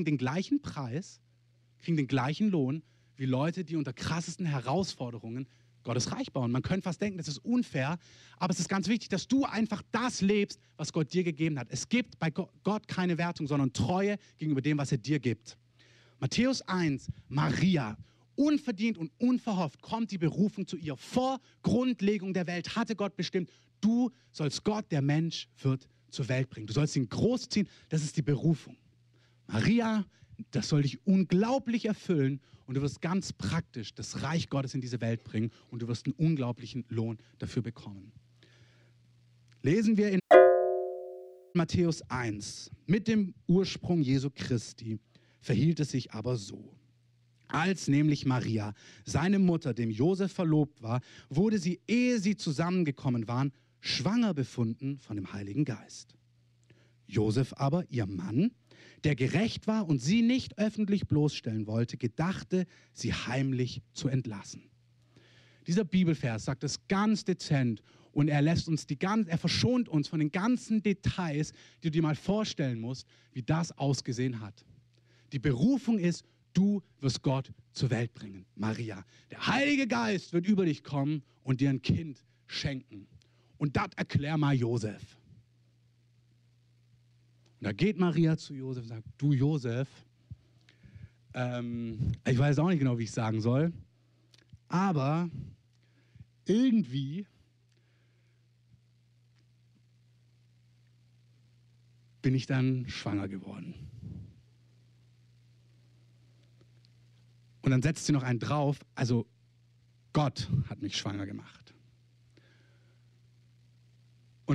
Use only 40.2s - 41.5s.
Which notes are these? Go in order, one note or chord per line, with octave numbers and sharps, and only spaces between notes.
F#4 A4 C5 D5 D#5 F5